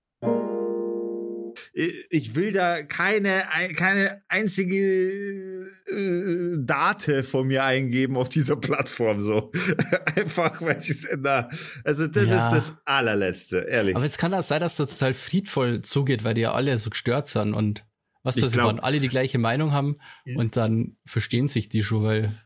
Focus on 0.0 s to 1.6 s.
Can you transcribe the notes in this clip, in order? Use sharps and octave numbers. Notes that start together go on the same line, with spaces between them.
G3 G#3 A#3 F4 G#4 A#4